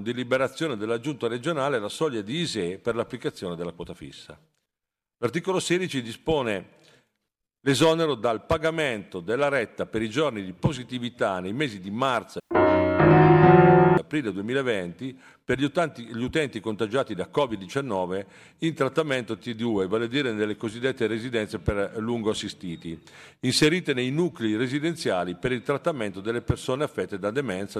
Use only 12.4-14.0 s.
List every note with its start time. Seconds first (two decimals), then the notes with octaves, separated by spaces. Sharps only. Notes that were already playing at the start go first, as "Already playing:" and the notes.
12.51 F4
12.54 F#2 D#4
12.99 G#1 F4
13.10 F#4
13.22 F4
13.43 F3 F#4
13.65 F#4